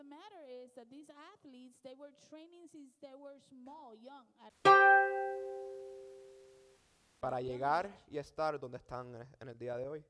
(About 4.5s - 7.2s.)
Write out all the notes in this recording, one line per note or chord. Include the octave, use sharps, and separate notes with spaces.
G4 C5 G5